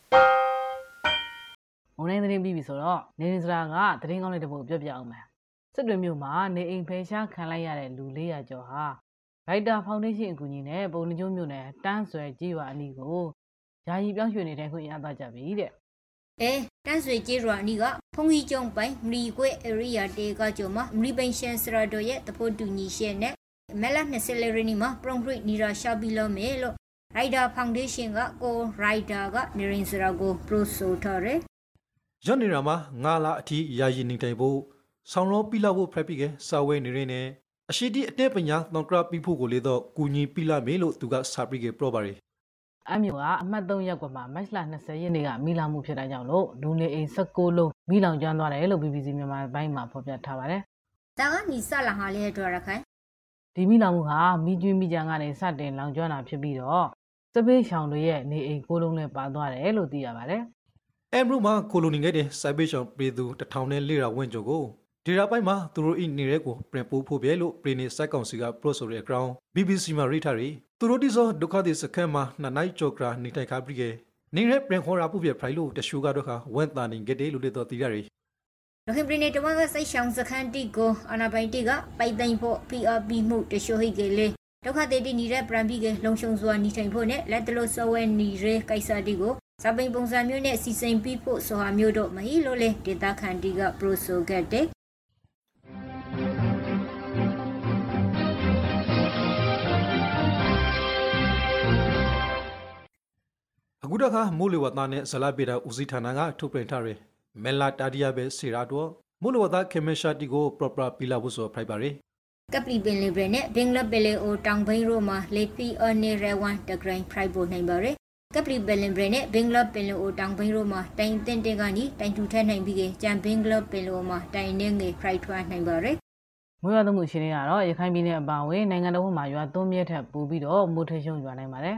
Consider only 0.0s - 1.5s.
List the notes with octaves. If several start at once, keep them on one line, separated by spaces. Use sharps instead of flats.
C5 G5 A#5 C#6 D#6 F6
A#5 F#6 D7 G7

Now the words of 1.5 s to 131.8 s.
မုံတိုင်းသတင်းပြီးပြီဆိုတော့နေရင်စရာကသတင်းကောင်းလေးတစ်ပုဒ်ပြောပြအောင်မယ်။ စစ်တွေမျိုးမှာနေအိမ်ဖယ်ရှားခံလိုက်ရတဲ့လူ400ကျော်ဟာ ရိုက်တာဖောင်ဒေးရှင်းအကူအညီနဲ့ပုံနှကျုံးမျိုးနဲ့တန်းဆွဲကြည်ရွာအနီးကိုယာယီပြောင်းရွှေ့နေတဲ့ခွင့်ရသွားကြပြီတဲ့အဲတန်းဆွေကျေးရွာနီကဖုန်ကြီးကျုံပိုင်မလီကွေအရိယာတေကကျုံမှာမလီပင်ရှင်စရာတို့ရဲ့တဖို့တူညီရှင်းနဲ့ မဲလာ20လရီနီမှာပရုံဂရိနီရာရှာဘီလောမဲလို့ ရိုက်တာဖောင်ဒေးရှင်းကကိုရိုက်တာကနေရင်စရာကိုပရိုဆိုထားတယ်ရွတ်နေရမှာငါလာအထီးယာယီနေတိုင်ဖို့ဆောင်းရောပြလာဖို့ဖရက်ပြီးကစာဝဲနေရင်းနဲ့အရှိတီအတဲ့ပညာတောင်ကရပြီးဖို့ကိုလေတော့ကူညီပြလာမေလို့သူကစာပြီးကပရောပါရီ။ အမျိုးကအမှတ်3ရက်ကွယ်မှာမတ်လ20ရက်နေ့ကမိလောင်မှုဖြစ်တာကြောင့်လို့လူနေအိမ်16လုံးမိလောင်ကျွမ်းသွားတယ်လို့ BBC မြန်မာပိုင်းမှာဖော်ပြထားပါတယ် ဒါကနီဆလာဟာလေတော့ရခိုင်။ဒီမိလောင်မှုဟာမိကျွေးမိကြံကနေစတင်လောင်ကျွမ်းတာဖြစ်ပြီးတော့စပေးရှောင်တွေရဲ့နေအိမ်ကိုလုံးနဲ့ပါသွားတယ်လို့သိရပါတယ်။အမ်ဘရူမှာကိုလိုနီခဲ့တဲ့စိုက်ဘေးရှောင်ပြည်သူတထောင်နဲ့လေးရာဝန်းကျင်ကို ဒီရာပိုင်းမှာသူတို့ဤနေရဲကိုပြန်ပို့ဖို့ပဲလို့ပရီနေစိုက်ကောင်စီကပရိုဆိုရဲ့ ground BBC မှာရိထားရီ သူတို့ဒီစောဒုက္ခသည်စခန်းမှာနှစ်နိုင်ကြောကရာနေထိုင်ခါပြီးကနေရဲပြန်ခေါ်ရာဖို့ပြဖရိုင်လို့တရှူကတော့ခါဝန်တန်နေခဲ့တယ်လို့လေတော့သိရရီ ရခိုင်ပြည်နယ်တဝန်းကစိတ်ရှောင်စခန်းတီကိုအနာပိုင်တီကပိုက်သိမ့်ဖို့ PRP မှုတရှိုဟိကေလေ ဒုက္ခတေတီနေတဲ့ပရန်ပီကလုံရှုံစွာနေထိုင်ဖို့နဲ့လက်တလို့စောဝဲနေရဲကိစ္စတီကို စပိန်ပုံစံမျိုးနဲ့စီစိန်ပြီးဖို့ဆိုဟာမျိုးတို့မဟီလို့လေဒေတာခန်တီကပရိုဆိုခဲ့တဲ့အခုတခါမိုးလေဝသနဲ့ဇလပေတာဦးစီးဌာနကထုတ်ပြန်ထားရယ်မဲလာတာဒီယာပဲစီရာတော့ မိုးလေဝသခေမရှာတီကို proper ပီလာဖို့ဆိုဖိုက်ပါရယ် ကပလီပင်လီဘရနဲ့ဘင်္ဂလားပလေအိုတောင်ဘိန်းရိုမှာလေပီအော်နေရဝန်တဂရိုင်းဖရိုက်ပိုနိုင်ပါရယ်ကပလီပလင်ဘရနဲ့ဘင်္ဂလားပင်လိုတောင်ဘိန်းရိုမှာတိုင်တင်တင်ကနေတိုင်ထူထက်နိုင်ပြီးကြံဘင်္ဂလားပင်လိုမှာတိုင်နေငယ်ဖရိုက်ထွားနိုင်ပါရယ်မွေးရသမှုရှင်တွေကတော့ရခိုင်ပြည်နယ်အပါအဝင်နိုင်ငံတော်မှာရွာသွန်းမြဲထက်ပိုပြီးတော့မိုးထရှုံရွာနိုင်ပါတယ်